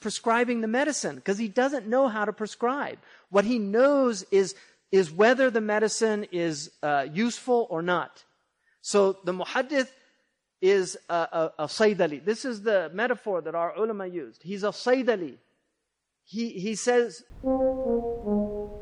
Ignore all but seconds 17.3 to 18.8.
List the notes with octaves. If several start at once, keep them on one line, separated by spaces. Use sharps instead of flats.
C4
A#3
G#3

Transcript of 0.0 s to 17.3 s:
prescribing the medicine because he doesn't know how to prescribe. What he knows is, is whether the medicine is uh, useful or not. So the muhaddith is a, a, a Saydali. This is the metaphor that our ulama used. He's a Saydali. He, he says